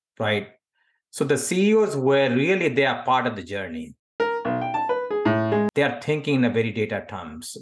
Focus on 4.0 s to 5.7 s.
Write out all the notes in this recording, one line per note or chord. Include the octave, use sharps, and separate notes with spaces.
A#4
B1
G5
A5
B4
G#4
A2
G#3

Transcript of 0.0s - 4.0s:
right? So the ceos were really they are part of the journey.